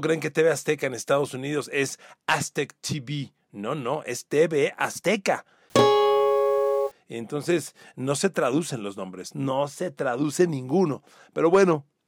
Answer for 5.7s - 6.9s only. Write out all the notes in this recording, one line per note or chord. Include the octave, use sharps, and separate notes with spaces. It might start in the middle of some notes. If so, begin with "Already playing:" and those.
G#4 C#5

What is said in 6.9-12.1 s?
Entonces, no se traducen los nombres, no se traduce ninguno. Pero bueno,